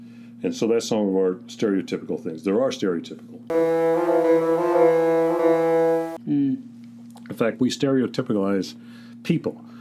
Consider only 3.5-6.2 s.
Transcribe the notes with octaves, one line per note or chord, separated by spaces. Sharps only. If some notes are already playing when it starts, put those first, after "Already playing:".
Already playing: E3
F3
E3
E3
E3
F3
E3
F3
E3